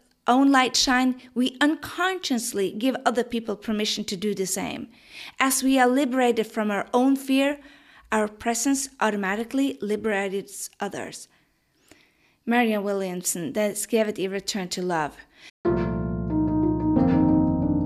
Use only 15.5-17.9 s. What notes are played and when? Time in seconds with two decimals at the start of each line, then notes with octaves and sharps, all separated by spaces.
15.65 C2 A#2 F3 A3 F4
16.30 D#4
16.47 D#4
16.63 F4
16.80 D#4
16.95 G1 F2 D#3 A#3 C4
17.12 D#4
17.28 D#4
17.62 D4